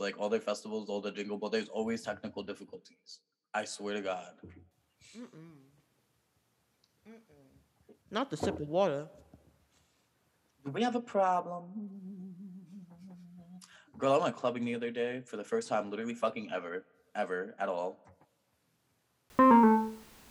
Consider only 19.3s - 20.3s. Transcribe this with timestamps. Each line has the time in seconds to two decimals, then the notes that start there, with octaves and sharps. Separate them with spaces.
19.39 C4
19.51 A#3
19.63 A3